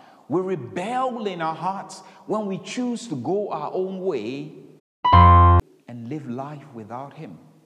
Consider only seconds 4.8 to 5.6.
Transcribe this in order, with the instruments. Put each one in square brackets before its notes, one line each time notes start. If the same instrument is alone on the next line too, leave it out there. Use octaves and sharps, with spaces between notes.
[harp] B5
F2 C6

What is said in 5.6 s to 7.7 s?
and live life without Him.